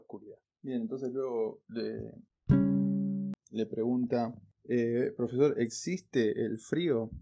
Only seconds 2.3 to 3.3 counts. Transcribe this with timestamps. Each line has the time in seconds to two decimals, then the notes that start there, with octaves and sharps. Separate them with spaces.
2.49 C#3 G3 C#4